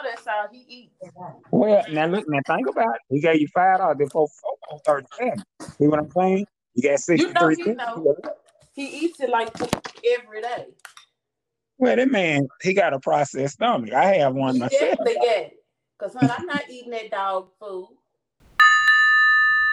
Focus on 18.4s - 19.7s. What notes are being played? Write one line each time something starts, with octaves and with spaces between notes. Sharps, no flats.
D#6 A6
A6